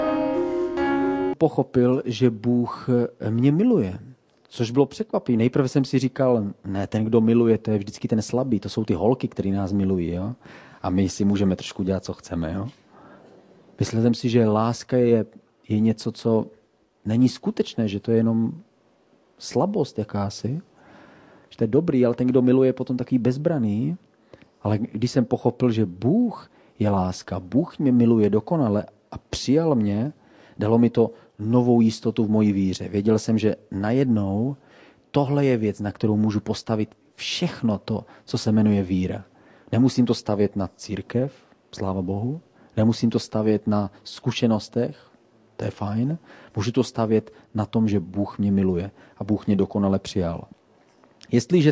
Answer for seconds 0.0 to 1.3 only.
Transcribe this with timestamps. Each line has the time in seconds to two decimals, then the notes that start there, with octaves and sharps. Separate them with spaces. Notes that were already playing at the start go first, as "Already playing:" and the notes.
Already playing: C4 C#4 D#4
0.34 F4
0.77 C#4 F4
0.99 F#4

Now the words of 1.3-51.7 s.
pochopil, že Bůh mě miluje. Což bylo překvapivé. Nejprve jsem si říkal, ne, ten, kdo miluje, to je vždycky ten slabý, to jsou ty holky, které nás milují. Jo? A my si můžeme trošku dělat, co chceme. Jo? Myslel jsem si, že láska je, je něco, co není skutečné, že to je jenom slabost jakási. To je dobrý, ale ten, kdo miluje, je potom takový bezbraný. Ale když jsem pochopil, že Bůh je láska, Bůh mě miluje dokonale a přijal mě, dalo mi to novou jistotu v mojí víře. Věděl jsem, že najednou tohle je věc, na kterou můžu postavit všechno to, co se jmenuje víra. Nemusím to stavět na církev, sláva Bohu, nemusím to stavět na zkušenostech, to je fajn. Můžu to stavět na tom, že Bůh mě miluje a Bůh mě dokonale přijal. Jestliže